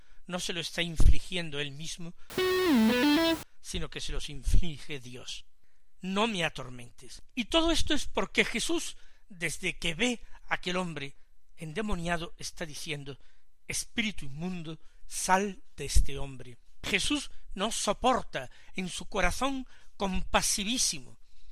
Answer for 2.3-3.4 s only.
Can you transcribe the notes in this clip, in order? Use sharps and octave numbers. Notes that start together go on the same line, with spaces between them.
F#4
A3
B3
D4
E4